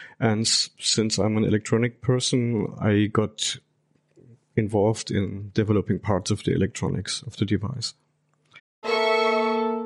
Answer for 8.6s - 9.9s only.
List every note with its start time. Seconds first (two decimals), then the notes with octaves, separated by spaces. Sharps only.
8.84 A#3 A4 A#4 E5 C#6